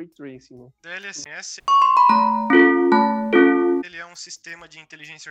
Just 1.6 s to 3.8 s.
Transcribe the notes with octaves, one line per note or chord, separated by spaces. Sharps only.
C#6
C6
B5
A3 A#5
C#4 F4 A4
A3 A5
C#4 F4 A4